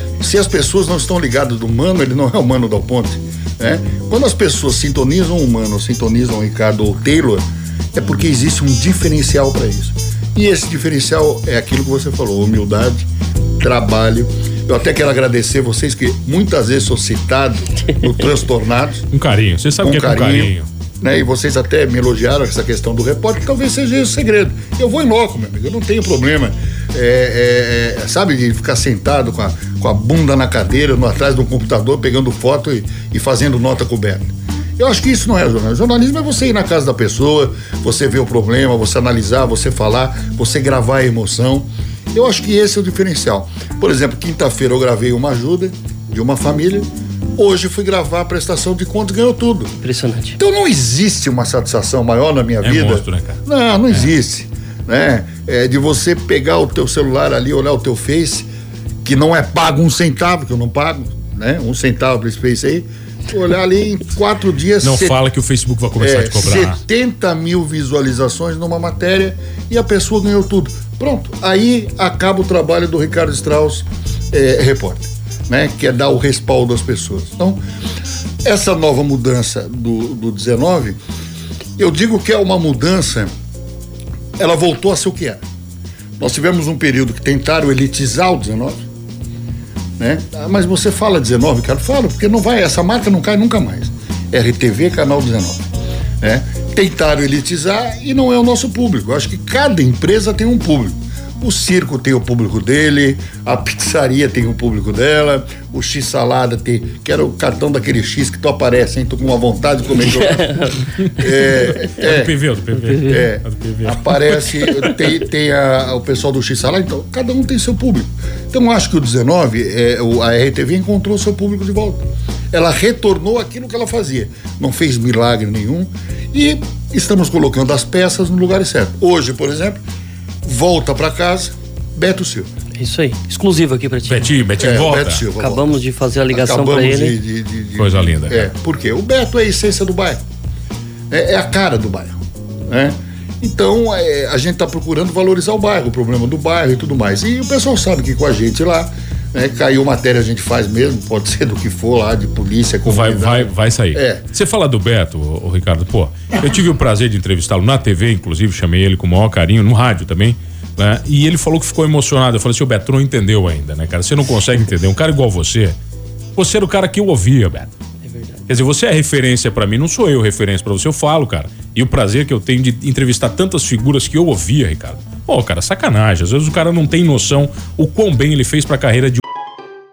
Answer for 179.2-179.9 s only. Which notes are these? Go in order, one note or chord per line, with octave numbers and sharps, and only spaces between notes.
B5
G#5
C6
G4